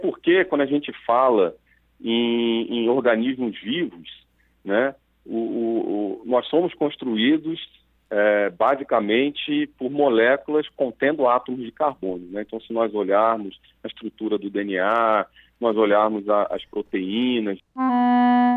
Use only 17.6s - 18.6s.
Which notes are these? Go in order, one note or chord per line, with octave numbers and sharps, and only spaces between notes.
C4
B3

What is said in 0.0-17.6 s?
porque, quando a gente fala em, em organismos vivos, né, o, o, o, nós somos construídos é, basicamente por moléculas contendo átomos de carbono. Né? Então, se nós olharmos a estrutura do DNA, nós olharmos a, as proteínas,